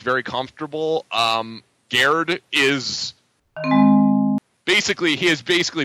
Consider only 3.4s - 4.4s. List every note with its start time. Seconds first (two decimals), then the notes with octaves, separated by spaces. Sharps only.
3.57 D#3
3.64 C4
3.71 G#3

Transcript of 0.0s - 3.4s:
very comfortable um Gerd is